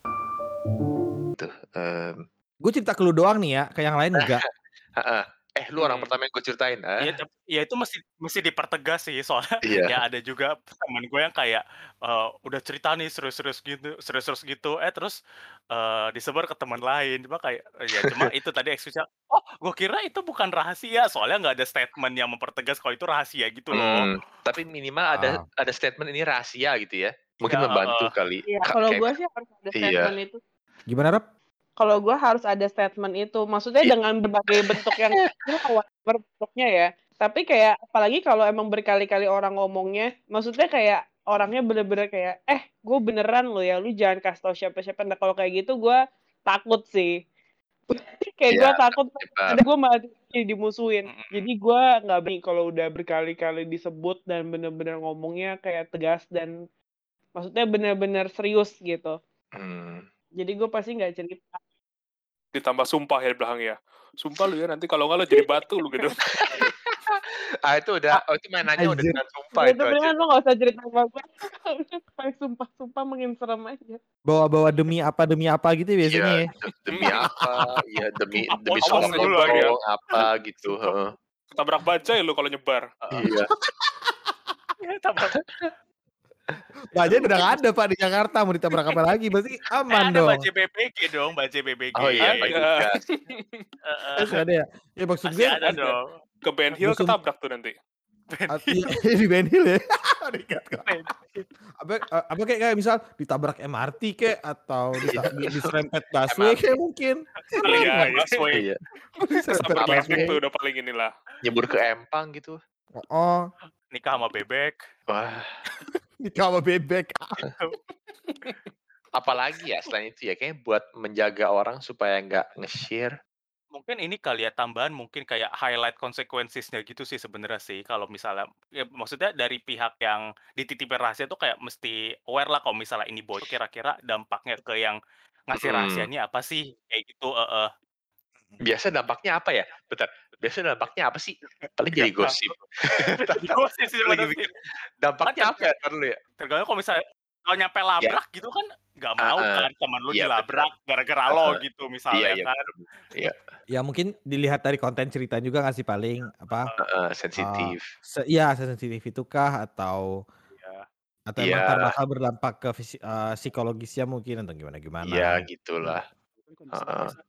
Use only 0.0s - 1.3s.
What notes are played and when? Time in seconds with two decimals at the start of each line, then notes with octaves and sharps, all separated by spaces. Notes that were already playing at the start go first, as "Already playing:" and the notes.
0.05 D6
0.39 D5
0.65 A2
0.79 D3
0.96 F4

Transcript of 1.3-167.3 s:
tuh? Em, Gue cerita ke lu doang nih ya, ke yang lain enggak. Ah, ah. eh lu orang Hmm. pertama yang gue ceritain, ah? Iya, tapi- ya itu mesti mesti dipertegas sih soalnya Iya. ya ada juga teman gue yang kayak eh, udah cerita nih serius-serius gitu, serius-serius gitu, eh terus eh, disebar ke teman lain, cuma kayak ya cuma itu tadi excuse-nya, oh gue kira itu bukan rahasia, soalnya nggak ada statement yang mempertegas kalau itu rahasia gitu loh. Hmm, tapi minimal ada ada statement ini rahasia gitu ya. Mungkin Iya, membantu heeh. kali. Iya, Ka- kalau gue sih harus ada Iya. statement itu. Gimana, Rap? Kalau gue harus ada statement itu, maksudnya dengan berbagai bentuk yang bentuknya ya. Tapi kayak apalagi kalau emang berkali-kali orang ngomongnya, maksudnya kayak orangnya bener-bener kayak, eh, gue beneran lo ya, lu jangan kasih tau siapa-siapa. Nah kalau kayak gitu gue takut sih. kayak gue Iya, takut, ada gue malah jadi dimusuhin. Jadi gue nggak berani kalau udah berkali-kali disebut dan bener-bener ngomongnya kayak tegas dan maksudnya bener-bener serius gitu. Hmm. Jadi gue pasti nggak cerita. Ditambah sumpah ya di belakang ya. Sumpah lu ya nanti kalau nggak lo jadi batu lu gitu. Ah itu udah, oh, itu mainannya udah dengan sumpah itu beneran lo gak usah cerita apa apa. Paling sumpah-sumpah makin serem aja. Bawa-bawa demi apa demi apa gitu ya biasanya Iya, ya. de- demi apa? Iya demi demi soal ya. apa gitu. heeh. Ketabrak baja ya lu kalau nyebar. Iya. Tabrak- Baja udah nggak ada Pak di Jakarta mau ditabrak apa lagi? Berarti Eh, aman ada dong. baca BBG dong, baca BBG. Oh iya, Ada. Masih ada ya? Ya maksud gue ada ada. dong. Ke Ben Hill Musuh- ketabrak tuh nanti. iya, di Ben Hill ya. Apa apa kayak kayak misal ditabrak MRT kayak atau di- diserempet busway MRT. kayak mungkin. Iya, iya. Busway. Iya. Diserempet busway. tuh udah paling inilah. Nyebur ke empang gitu. Oh, Nikah sama bebek. Wah, nikah sama bebek. apalagi ya selain itu ya kayaknya buat menjaga orang supaya nggak nge-share. Mungkin ini kali ya tambahan mungkin kayak highlight consequences-nya gitu sih sebenarnya sih kalau misalnya ya maksudnya dari pihak yang dititipin rahasia tuh kayak mesti aware lah kalau misalnya ini bocor kira-kira dampaknya ke yang ngasih Hmm. rahasianya apa sih kayak gitu eh, eh. Biasa dampaknya apa ya? Bentar. Biasa dampaknya apa sih? Paling jadi gosip. Jadi gosip sih Lagi mikir. Dampaknya apa ya? Ntar dulu ya. tergantung kalau misalnya kalau nyampe labrak gitu kan nggak mau ah. kan teman lu Iya, dilabrak gara-gara Ah, lo ah. gitu misalnya Iya, iya. kan Ya mungkin dilihat dari konten cerita juga nggak sih paling apa? Heeh, sensitif. Se iya sensitif itukah atau Iya. atau emang Iya. ntar bakal berdampak ke eh, psikologisnya mungkin atau gimana gimana? Iya, gitulah. Mungkin kalau misalnya, misalnya